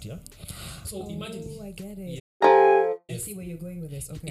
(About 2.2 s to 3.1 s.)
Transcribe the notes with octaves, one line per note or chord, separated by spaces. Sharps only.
F3 G4 A4 G#5 A#5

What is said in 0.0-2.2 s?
Yeah. So Oh, imagine I get it.